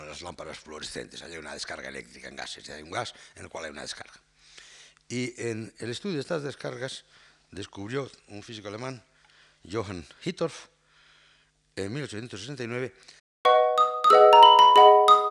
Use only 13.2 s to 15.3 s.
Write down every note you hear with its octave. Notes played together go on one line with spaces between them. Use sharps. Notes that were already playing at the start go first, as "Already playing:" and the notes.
B4 D#5 F#5 C#6
D#6
D#6
G#4 B4 D#5 F#5 E6
A#5
B5
B5
G#4 D#5 F#5 B5
D#6